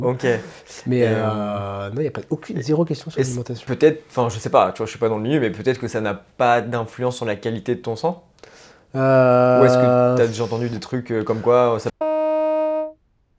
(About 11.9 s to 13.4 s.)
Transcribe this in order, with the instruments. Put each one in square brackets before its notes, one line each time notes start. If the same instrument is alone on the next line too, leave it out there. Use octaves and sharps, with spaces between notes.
[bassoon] D#4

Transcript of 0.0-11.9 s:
Ok. Mais Et, euh, non, il n'y a pas aucune, zéro question sur l'alimentation. Peut-être, enfin, je sais pas, tu vois, je suis pas dans le milieu, mais peut-être que ça n'a pas d'influence sur la qualité de ton sang? Euh, Ou est-ce que tu as déjà entendu des trucs euh, comme quoi ça en